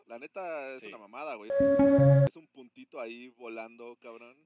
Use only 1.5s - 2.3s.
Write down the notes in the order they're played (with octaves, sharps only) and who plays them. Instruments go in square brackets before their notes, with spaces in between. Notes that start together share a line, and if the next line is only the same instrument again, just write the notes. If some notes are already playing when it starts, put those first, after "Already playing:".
Already playing: [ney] C#5
[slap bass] C#4
C#4
C#3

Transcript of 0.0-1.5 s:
La neta es Sí. una mamada, güey.